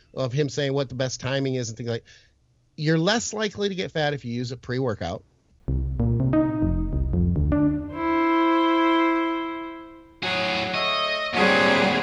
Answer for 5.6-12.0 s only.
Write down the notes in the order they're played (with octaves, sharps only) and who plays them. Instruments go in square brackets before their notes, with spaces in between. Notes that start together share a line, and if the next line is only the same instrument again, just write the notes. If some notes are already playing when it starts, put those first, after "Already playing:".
[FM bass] C2
A#2
C3
D#4
F1
C2
F2
D2
D4
[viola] E4 C5
[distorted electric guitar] A2 G#4 [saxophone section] F#3
[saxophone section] A3 C#5 E5 [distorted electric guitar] D#5
[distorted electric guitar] D2 A#2 [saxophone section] F#3 [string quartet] G3 C4 G#4